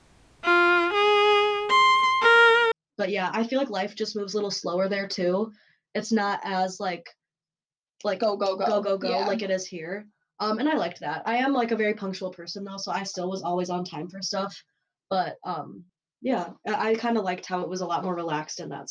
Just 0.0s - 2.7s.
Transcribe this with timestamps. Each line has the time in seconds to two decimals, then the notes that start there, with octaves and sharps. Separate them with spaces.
0.45 F4
0.94 G#4
1.70 C6
2.21 A#4